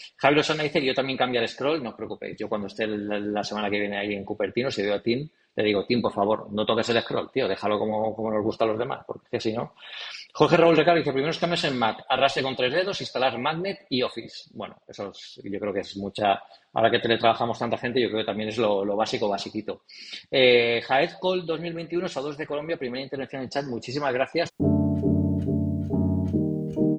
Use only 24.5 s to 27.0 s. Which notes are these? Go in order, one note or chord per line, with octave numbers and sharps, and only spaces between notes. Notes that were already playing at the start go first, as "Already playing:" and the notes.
F#2 D3 A3
F#2 D3 A3
F#2 D3 A3
F#2 D3 A3
D#3 G3 A#3 D#4
D#3 G3 A#3 D#4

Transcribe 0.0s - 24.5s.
Javi Lozana dice yo también cambiaré scroll, no os preocupéis. Yo cuando esté la, semana que viene ahí en Cupertino, si veo a Tim, le digo, Tim, por favor, no toques el scroll, tío, déjalo como, como nos gusta a los demás, porque es que si no. Jorge Raúl Recaro dice, primeros cambios en Mac, arrastre con tres dedos, instalar Magnet y Office. Bueno, eso yo creo que es mucha, ahora que teletrabajamos tanta gente, yo creo que también es lo, básico, basiquito. Eh, Jaez Col 2021, saludos de Colombia, primera intervención en chat, muchísimas gracias.